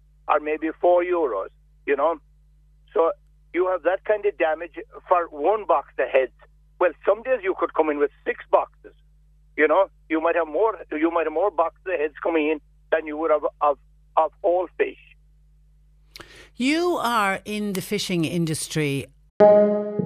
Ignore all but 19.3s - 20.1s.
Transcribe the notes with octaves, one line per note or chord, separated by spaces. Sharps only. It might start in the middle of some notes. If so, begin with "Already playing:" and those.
G#3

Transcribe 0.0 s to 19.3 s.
or maybe four euros. You know, so you have that kind of damage for one box of heads. Well, some days you could come in with six boxes. You know, you might have more. You might have more boxes of heads coming in than you would have of of all fish. You are in the fishing industry.